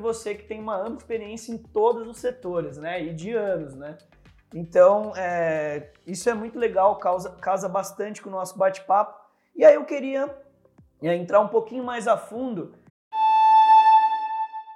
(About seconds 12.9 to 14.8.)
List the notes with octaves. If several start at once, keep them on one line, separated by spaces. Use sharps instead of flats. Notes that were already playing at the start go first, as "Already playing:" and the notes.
A5